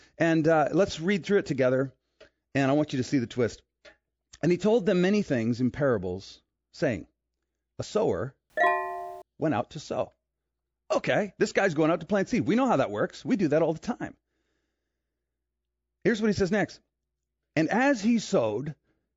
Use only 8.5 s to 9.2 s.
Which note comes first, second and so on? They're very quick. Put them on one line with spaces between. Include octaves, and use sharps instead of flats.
D#5 F5 F#4 A5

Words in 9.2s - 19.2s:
went out to sow. Okay, this guy's going out to plant seed. We know how that works. We do that all the time. Here's what he says next. And as he sowed,